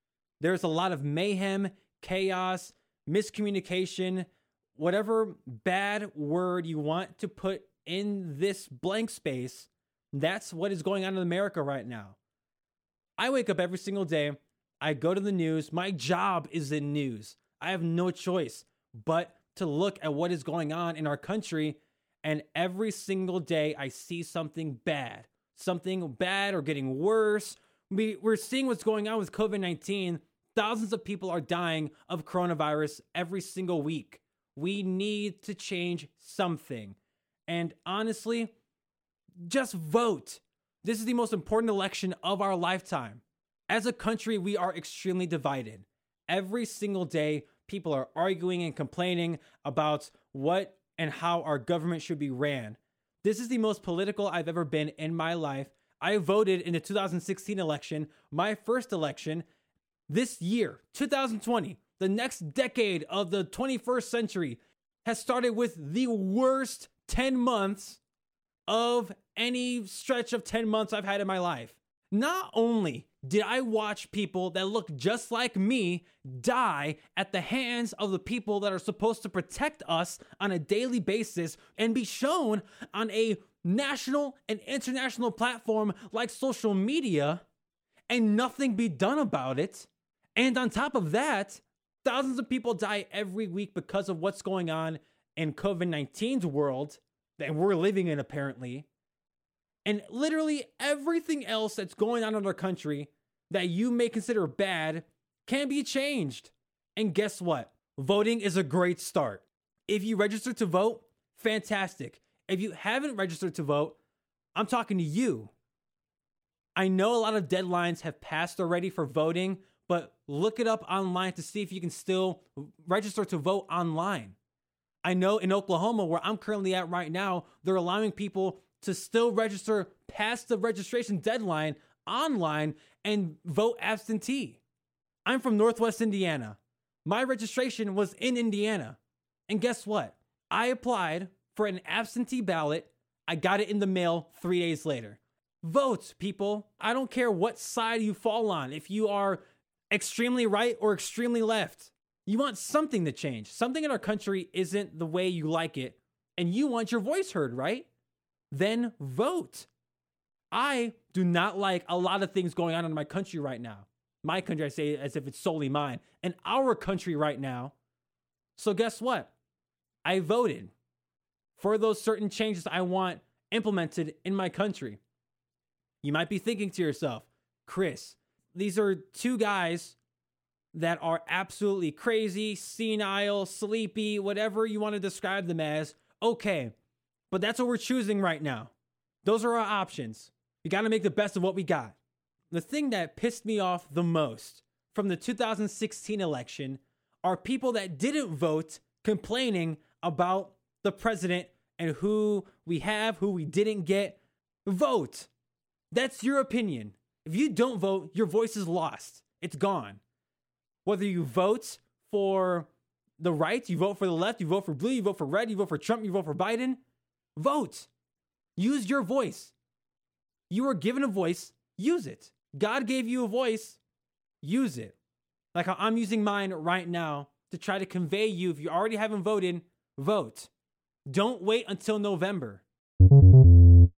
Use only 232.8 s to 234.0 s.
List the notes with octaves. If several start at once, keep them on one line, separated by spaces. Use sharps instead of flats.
F#2
C#3
F#2
C3
F2